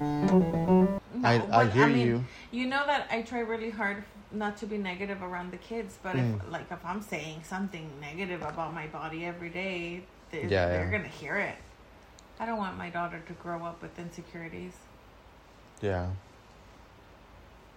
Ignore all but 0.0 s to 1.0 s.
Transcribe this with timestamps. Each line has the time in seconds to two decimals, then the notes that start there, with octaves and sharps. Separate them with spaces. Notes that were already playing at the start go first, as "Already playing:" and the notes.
Already playing: D3
0.22 G3
0.31 F#3
0.40 E3
0.53 E3
0.68 F#3
0.81 G3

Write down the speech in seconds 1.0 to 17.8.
No, I I hear mean, you. You know that I try really hard not to be negative around the kids, but if Mm. like if I'm saying something negative about my body every day, they, Yeah, they're yeah. gonna hear it. I don't want my daughter to grow up with insecurities, Yeah.